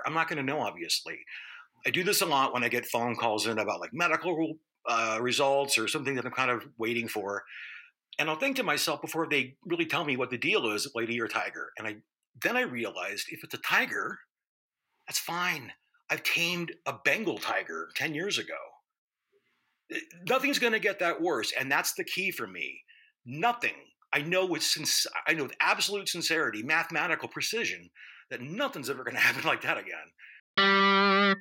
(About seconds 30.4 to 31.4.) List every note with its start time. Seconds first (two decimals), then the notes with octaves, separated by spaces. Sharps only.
30.58 G3